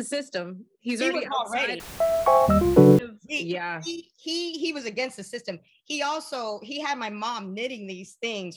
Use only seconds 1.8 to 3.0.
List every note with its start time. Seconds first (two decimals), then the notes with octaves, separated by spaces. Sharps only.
2.00 E5
2.26 C5 E5 G5 G#5 C#6
2.48 D#2 G3 D#5 E6
2.61 C2 F4
2.76 C#3 F#3 D4 F#4 A4 B4